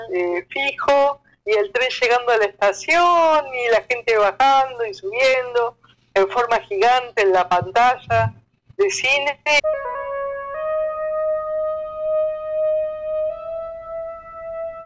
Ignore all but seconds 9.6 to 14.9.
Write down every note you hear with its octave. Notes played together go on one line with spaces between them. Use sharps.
D#5
C#5
B4
C#5
D#5
E5